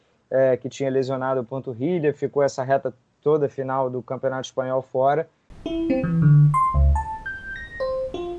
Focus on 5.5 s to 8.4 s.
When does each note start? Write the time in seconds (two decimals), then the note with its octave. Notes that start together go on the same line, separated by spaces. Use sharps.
5.66 E4
5.90 C4
6.03 E3
6.22 D3
6.54 C6
6.74 C#2
6.95 A5
7.26 G6
7.56 A#6
7.80 C5
8.14 F4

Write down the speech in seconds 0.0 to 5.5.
é, que tinha lesionado o panturrilha, ficou essa reta toda final do Campeonato Espanhol fora,